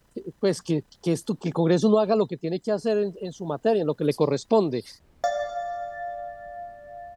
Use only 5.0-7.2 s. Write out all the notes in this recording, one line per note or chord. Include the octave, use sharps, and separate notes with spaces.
D5 F5 A6